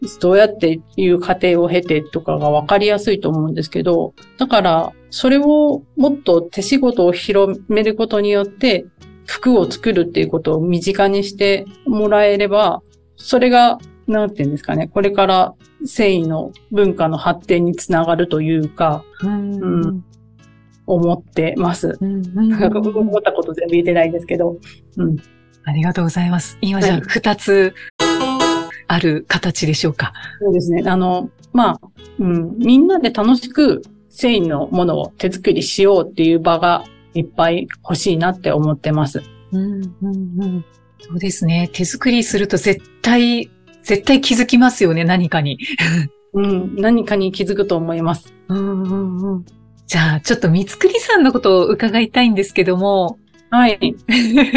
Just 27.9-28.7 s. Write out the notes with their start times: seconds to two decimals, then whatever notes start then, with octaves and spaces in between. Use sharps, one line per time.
28.00 E4 G#4 B4 E5
28.20 C4
28.40 E4 G#4 B4 E5